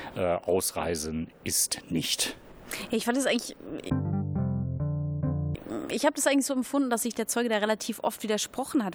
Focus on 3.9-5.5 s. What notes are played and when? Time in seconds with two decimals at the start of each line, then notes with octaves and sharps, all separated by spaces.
3.91 G2 D3 C4
4.05 F3
4.13 G3
4.35 F2 C3 G3
4.80 F2 D3
5.23 D3 C4
5.27 F2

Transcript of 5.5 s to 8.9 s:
ich habe das eigentlich so empfunden, dass sich der Zeuge da relativ oft widersprochen hat,